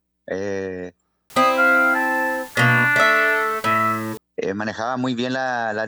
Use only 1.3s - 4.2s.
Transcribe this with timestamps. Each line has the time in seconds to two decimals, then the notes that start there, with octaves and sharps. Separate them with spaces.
1.36 C4 E4 D#6
1.57 F5
1.95 A5
2.57 B2 A#3 D4
2.96 A3 E5
3.64 A2 E5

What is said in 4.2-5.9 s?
manejaba muy bien la,